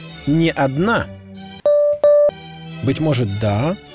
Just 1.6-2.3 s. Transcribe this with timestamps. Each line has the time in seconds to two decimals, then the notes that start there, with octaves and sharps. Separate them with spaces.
1.66 D5
2.04 D5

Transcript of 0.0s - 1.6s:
не одна?»